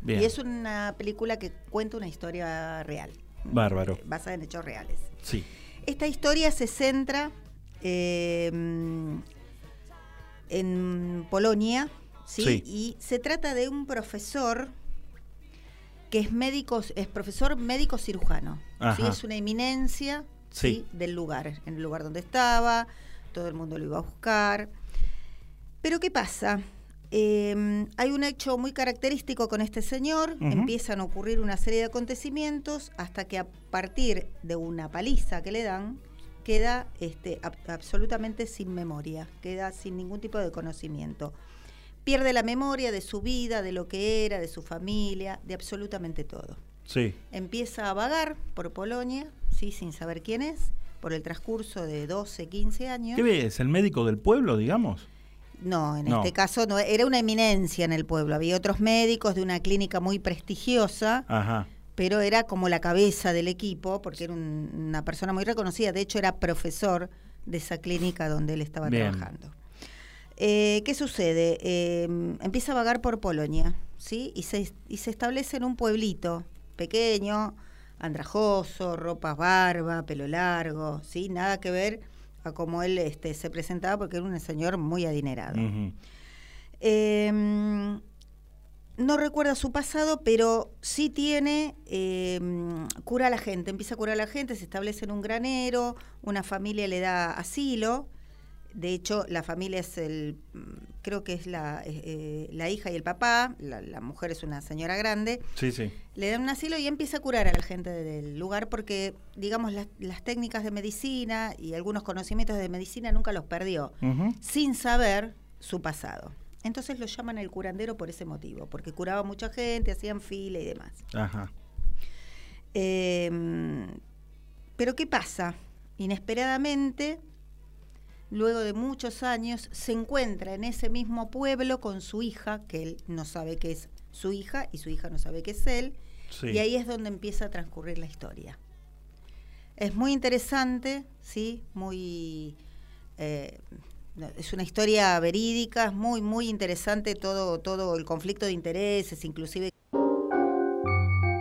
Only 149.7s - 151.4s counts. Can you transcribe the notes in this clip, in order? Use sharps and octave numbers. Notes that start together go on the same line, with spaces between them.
C#4 D4 G4 G#4 A#4 C5
C#4 F4 G4 C5 F#5 G5
F#2 D6 C#7
F4 G5 C#7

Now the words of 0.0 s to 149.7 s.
Bien. Y es una película que cuenta una historia real, Bárbaro. basada en hechos reales. Sí. Esta historia se centra eh, en Polonia, ¿sí? Sí. Y se trata de un profesor que es médico, es profesor médico cirujano. ¿sí? Es una eminencia Sí. ¿sí? del lugar, en el lugar donde estaba, todo el mundo lo iba a buscar. Pero ¿qué pasa? Eh, hay un hecho muy característico con este señor, empiezan a ocurrir una serie de acontecimientos hasta que a partir de una paliza que le dan, queda este, ab- absolutamente sin memoria, queda sin ningún tipo de conocimiento. Pierde la memoria de su vida, de lo que era, de su familia, de absolutamente todo. Sí. Empieza a vagar por Polonia, sí, sin saber quién es, por el transcurso de 12, 15 años. ¿Qué ves? ¿El médico del pueblo, digamos? No, en No. este caso no, era una eminencia en el pueblo. Había otros médicos de una clínica muy prestigiosa, Ajá. pero era como la cabeza del equipo, porque era un- una persona muy reconocida. De hecho, era profesor de esa clínica donde él estaba Bien. trabajando. Eh, ¿Qué sucede? Eh, empieza a vagar por Polonia, ¿sí? Y se, y se establece en un pueblito pequeño, andrajoso, ropa barba, pelo largo, ¿sí? Nada que ver a cómo él este, se presentaba porque era un señor muy adinerado. Eh, no recuerda su pasado, pero sí tiene, eh, cura a la gente, empieza a curar a la gente, se establece en un granero, una familia le da asilo. De hecho, la familia es el, mm, creo que es la, eh, eh, la hija y el papá, la, la mujer es una señora grande, Sí, sí. le dan un asilo y empieza a curar a la gente del lugar porque, digamos, las, las técnicas de medicina y algunos conocimientos de medicina nunca los perdió sin saber su pasado. Entonces lo llaman el curandero por ese motivo, porque curaba mucha gente, hacían fila y demás. Ajá. Eh, pero ¿qué pasa? Inesperadamente, luego de muchos años, se encuentra en ese mismo pueblo con su hija, que él no sabe que es su hija y su hija no sabe que es él, Sí. y ahí es donde empieza a transcurrir la historia. Es muy interesante, ¿sí? Muy... eh, es una historia verídica, es muy, muy interesante todo, todo el conflicto de intereses, inclusive